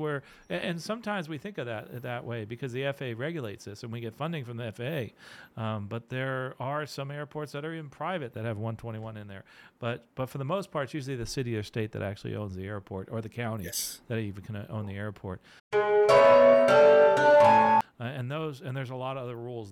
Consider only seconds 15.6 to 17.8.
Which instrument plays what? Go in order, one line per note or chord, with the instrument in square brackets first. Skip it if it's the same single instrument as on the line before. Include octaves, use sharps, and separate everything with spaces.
[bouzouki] G#3
B3 D#4 C#5 E5
G3 A4
D4
A2 G#5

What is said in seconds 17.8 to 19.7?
Uh, and those and there's a lot of other rules